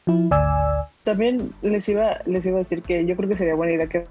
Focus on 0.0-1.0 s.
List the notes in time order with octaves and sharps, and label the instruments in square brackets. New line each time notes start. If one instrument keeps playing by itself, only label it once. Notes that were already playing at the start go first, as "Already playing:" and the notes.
[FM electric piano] F3 E4
G#1 D2 D5 G#5 E6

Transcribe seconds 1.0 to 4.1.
También les iba, les iba a decir que yo creo que sería buena idea que